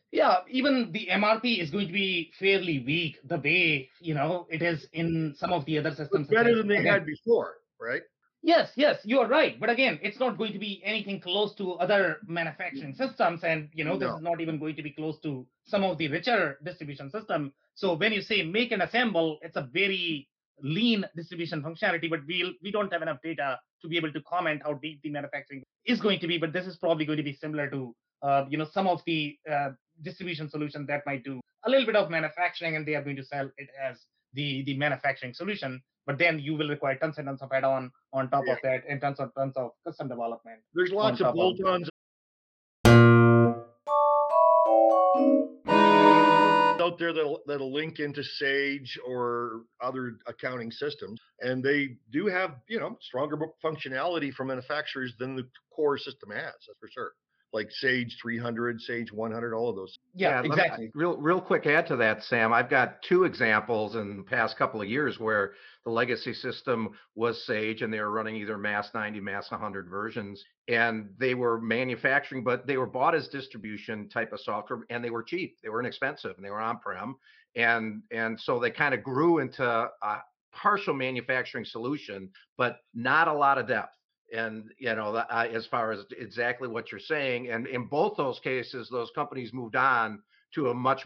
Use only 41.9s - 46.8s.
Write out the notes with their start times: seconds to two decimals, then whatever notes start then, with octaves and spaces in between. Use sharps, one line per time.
42.85 A#2
43.87 D5 A5 C#6 D6
44.30 D#5 E5 B5 C#6
44.65 E4 C#5 D5 E5 G5
44.90 C#5 F#5 C#6
45.14 C4 C#4 D#4 A#4 C#5 D#5
45.68 E3 G#3 D4 D#4 B4 A#5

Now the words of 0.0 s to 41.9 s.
Yeah, even the MRP is going to be fairly weak the way you know it is in some of the other systems. It's better than they had before, right? Yes, yes, you are right. But again, it's not going to be anything close to other manufacturing systems, and you know no. this is not even going to be close to some of the richer distribution system. So when you say make and assemble, it's a very lean distribution functionality, but we we'll, we don't have enough data to be able to comment how deep the manufacturing is going to be. But this is probably going to be similar to uh, you know some of the uh, distribution solutions that might do a little bit of manufacturing, and they are going to sell it as the the manufacturing solution but then you will require tons and tons of add-on on top yeah. of that and tons and tons of custom development. There's lots of bolt-ons